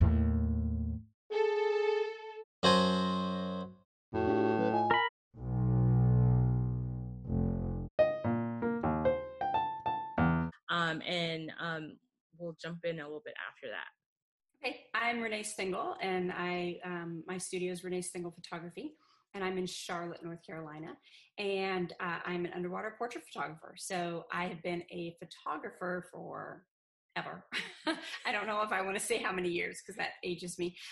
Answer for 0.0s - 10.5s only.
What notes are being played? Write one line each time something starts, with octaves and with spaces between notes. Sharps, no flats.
D#2 A2
G#4 A4
F#2 F#4 C5 G#5 A5
F2 A2 A3 F#4
D4 F4 G4
F#3 C#4 B4
F4 D#5 G#5
A#4 B5
B1
F1
D#5
A#2
A#3
D#2
C5
G5
A5
A5
E2